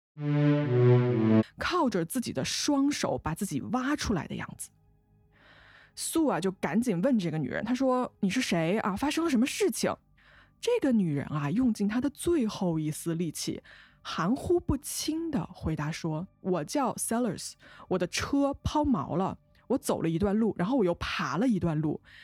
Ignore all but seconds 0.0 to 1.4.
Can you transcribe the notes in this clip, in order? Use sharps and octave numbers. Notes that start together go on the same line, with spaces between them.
D3
B2
A2